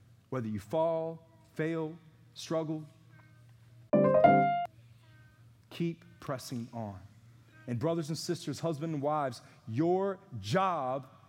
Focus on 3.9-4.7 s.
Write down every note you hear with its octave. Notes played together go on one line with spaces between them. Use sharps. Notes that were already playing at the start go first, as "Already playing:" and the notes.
D3 G3 C4 D5
C5
D#5
D3 G3 C4 F5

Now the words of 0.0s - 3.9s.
Whether you fall, fail, struggle,